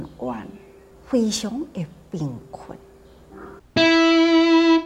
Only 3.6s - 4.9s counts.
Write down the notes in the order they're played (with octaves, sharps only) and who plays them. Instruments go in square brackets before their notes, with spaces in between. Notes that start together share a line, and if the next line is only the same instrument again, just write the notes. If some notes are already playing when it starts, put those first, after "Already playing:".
[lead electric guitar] E4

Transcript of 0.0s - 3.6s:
远，非常的贫困；